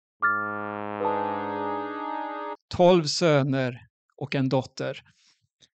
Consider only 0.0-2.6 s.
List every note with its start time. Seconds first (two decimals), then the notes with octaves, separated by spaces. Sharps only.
0.22 G#2 D6 F6 A6
1.00 D4 D#4 G#4 B4 A5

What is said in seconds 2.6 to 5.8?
12 söner och en dotter.